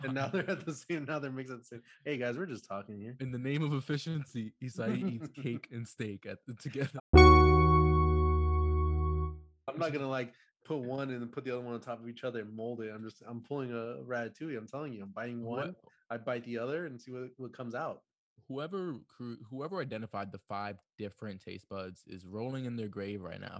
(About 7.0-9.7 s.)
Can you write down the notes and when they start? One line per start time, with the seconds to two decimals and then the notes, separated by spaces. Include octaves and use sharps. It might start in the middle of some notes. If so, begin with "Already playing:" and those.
7.13 D#2 F#4 C#6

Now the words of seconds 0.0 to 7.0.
And now they're at the same. Now they're mixing. at the same. Hey guys, we're just talking here. in the name of efficiency, Isai eats cake and steak at together.